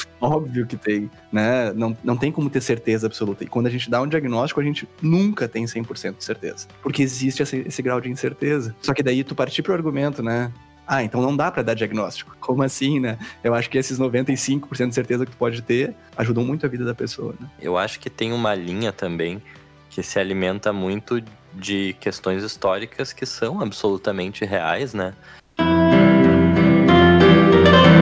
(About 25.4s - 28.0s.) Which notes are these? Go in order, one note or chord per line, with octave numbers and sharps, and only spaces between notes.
F2 E4
C3 E3 G3
F2
C3 E3 G3
F2 F4
E3 G3 G4
F2 A#4
D5
C5
E3 G3